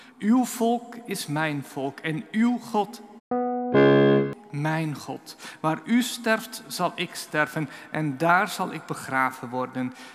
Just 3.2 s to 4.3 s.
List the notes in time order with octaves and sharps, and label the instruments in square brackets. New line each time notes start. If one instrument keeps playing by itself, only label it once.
[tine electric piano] B3
[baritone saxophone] C#2 [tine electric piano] C#3 G#3